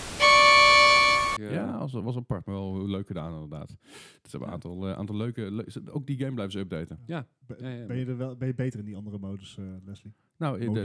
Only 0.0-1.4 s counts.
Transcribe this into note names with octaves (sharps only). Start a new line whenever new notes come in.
D5 C#6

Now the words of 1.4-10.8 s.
eh, ja, was, was apart, maar wel leuk gedaan inderdaad. Het hebben een aantal, eh, aantal leuke... le- ook die game blijven ze updaten. ja, be- ja, ja. ben, je er wel, ben je beter in die andere modus, eh, Leslie? Nou, de, Modi.